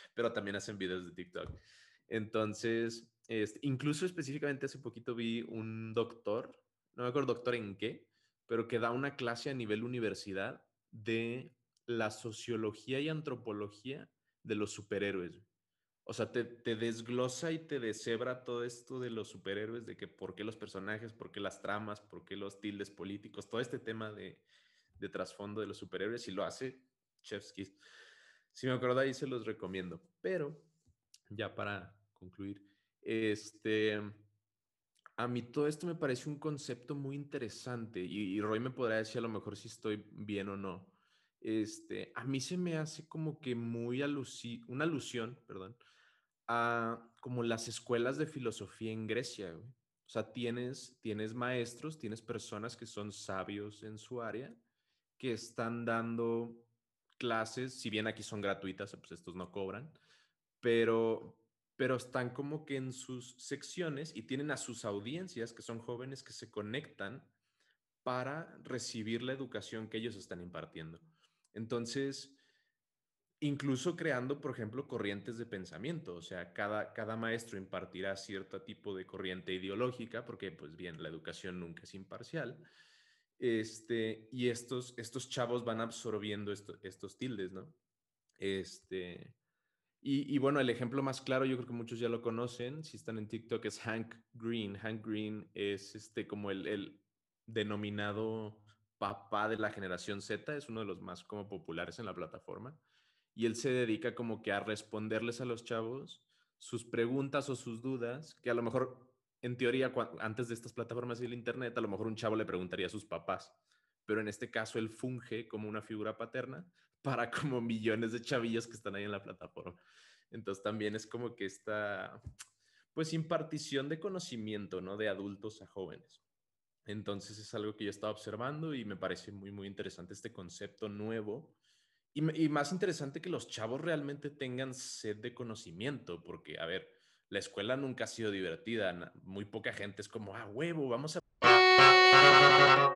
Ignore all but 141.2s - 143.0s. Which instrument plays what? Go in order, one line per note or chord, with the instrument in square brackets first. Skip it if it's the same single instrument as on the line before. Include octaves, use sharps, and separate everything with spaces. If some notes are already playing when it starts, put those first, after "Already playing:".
[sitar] A#2 [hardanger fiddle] F#4
[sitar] C3
C3
C#3
C3
C#3
C3
C#3
C3
C#3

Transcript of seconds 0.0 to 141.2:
pero también hacen videos de TikTok. Entonces, este, incluso específicamente hace poquito vi un doctor, no me acuerdo doctor en qué, pero que da una clase a nivel universidad de la sociología y antropología de los superhéroes. O sea, te, te, desglosa y te deshebra todo esto de los superhéroes, de que por qué los personajes, por qué las tramas, por qué los tildes políticos, todo este tema de, de trasfondo de los superhéroes y lo hace Chevsky. Si me acuerdo ahí se los recomiendo. Pero, ya para concluir, este, a mí todo esto me parece un concepto muy interesante y, y Roy me podrá decir a lo mejor si estoy bien o no. Este, a mí se me hace como que muy alusi una alusión, perdón, a como las escuelas de filosofía en Grecia. O sea, tienes, tienes maestros, tienes personas que son sabios en su área, que están dando clases, si bien aquí son gratuitas, pues estos no cobran, pero, pero están como que en sus secciones y tienen a sus audiencias, que son jóvenes que se conectan para recibir la educación que ellos están impartiendo. Entonces, incluso creando, por ejemplo, corrientes de pensamiento. O sea, cada, cada maestro impartirá cierto tipo de corriente ideológica, porque, pues bien, la educación nunca es imparcial. Este, y estos, estos chavos van absorbiendo estos tildes, ¿no? Este, y, y, bueno, el ejemplo más claro, yo creo que muchos ya lo conocen, si están en TikTok, es Hank Green. Hank Green es este, como el, el denominado papá de la generación Z, es uno de los más como populares en la plataforma y él se dedica como que a responderles a los chavos sus preguntas o sus dudas, que a lo mejor en teoría antes de estas plataformas y el internet, a lo mejor un chavo le preguntaría a sus papás, pero en este caso él funge como una figura paterna para como millones de chavillos que están ahí en la plataforma. Entonces también es como que esta, pues impartición de conocimiento, ¿no? De adultos a jóvenes. Entonces es algo que yo estaba observando y me parece muy, muy interesante este concepto nuevo y, más interesante que los chavos realmente tengan sed de conocimiento, porque, a ver, la escuela nunca ha sido divertida, muy poca gente es como, ah, huevo, vamos a